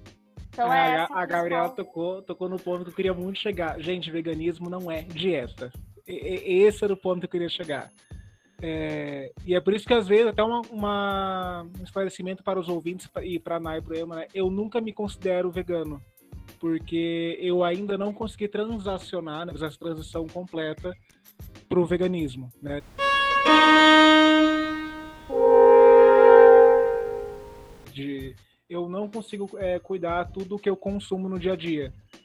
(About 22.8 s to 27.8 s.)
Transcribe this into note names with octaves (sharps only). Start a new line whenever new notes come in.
C#5
D#4
C4 G#4 A#4